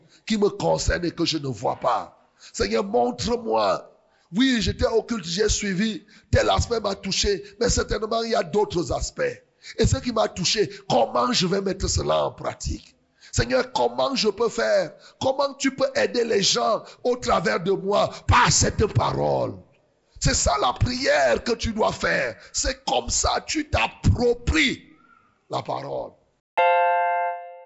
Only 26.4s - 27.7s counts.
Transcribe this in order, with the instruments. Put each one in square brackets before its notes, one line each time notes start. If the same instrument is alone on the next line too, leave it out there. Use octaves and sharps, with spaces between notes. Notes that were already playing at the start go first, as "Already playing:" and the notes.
[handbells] C5 F5 A5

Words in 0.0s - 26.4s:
qui me concerne et que je ne vois pas? Seigneur, montre-moi. Oui, j'étais au j'ai suivi. Tel aspect m'a touché, mais certainement il y a d'autres aspects. Et ce qui m'a touché, comment je vais mettre cela en pratique? Seigneur, comment je peux faire? Comment tu peux aider les gens au travers de moi par cette parole? C'est ça la prière que tu dois faire. C'est comme ça, tu t'appropries la parole.